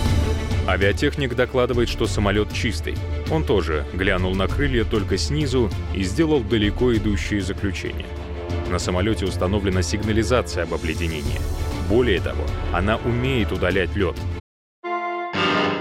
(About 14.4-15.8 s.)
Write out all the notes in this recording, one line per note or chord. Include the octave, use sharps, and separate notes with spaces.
A3 F4
G2 F3 F#3 B3
G#2 C3 G#3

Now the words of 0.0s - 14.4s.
Авиатехник докладывает, что самолет чистый. Он тоже глянул на крылья только снизу и сделал далеко идущие заключения. На самолете установлена сигнализация об обледенении. Более того, она умеет удалять лед,